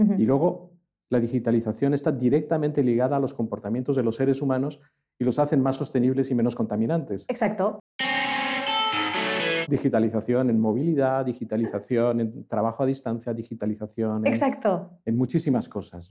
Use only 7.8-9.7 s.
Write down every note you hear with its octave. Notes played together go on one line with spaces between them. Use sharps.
C4 C#4
A4
G#2
F#3 A3
E3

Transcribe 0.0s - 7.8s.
Y luego la digitalización está directamente ligada a los comportamientos de los seres humanos y los hacen más sostenibles y menos contaminantes. Exacto.